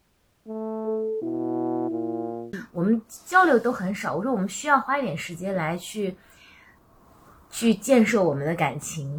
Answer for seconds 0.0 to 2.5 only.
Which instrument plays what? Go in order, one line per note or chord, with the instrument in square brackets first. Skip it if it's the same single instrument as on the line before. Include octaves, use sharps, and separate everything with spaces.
[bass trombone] A3
[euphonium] A4
[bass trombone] B2 [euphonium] E4
[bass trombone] A#2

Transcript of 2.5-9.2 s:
我们交流都很少。我说我们需要花一点时间来去去建设我们的感情。